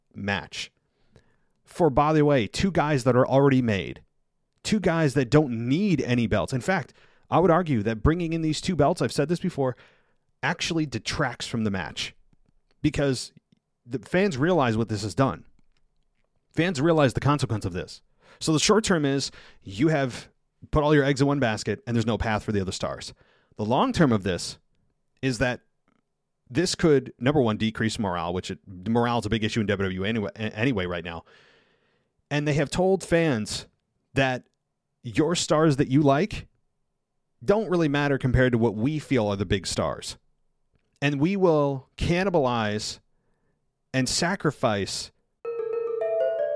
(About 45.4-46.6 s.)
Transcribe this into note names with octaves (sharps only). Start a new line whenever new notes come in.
A#4
A4
A#4
A4
E5
C5
D5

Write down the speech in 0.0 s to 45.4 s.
match. For, by the way, two guys that are already made, two guys that don't need any belts. In fact, I would argue that bringing in these two belts, I've said this before, actually detracts from the match because the fans realize what this has done. Fans realize the consequence of this. So the short term is you have put all your eggs in one basket and there's no path for the other stars. The long term of this is that this could number one decrease morale, which it, morale is a big issue in WWE anyway, anyway right now. And they have told fans that your stars that you like don't really matter compared to what we feel are the big stars. And we will cannibalize and sacrifice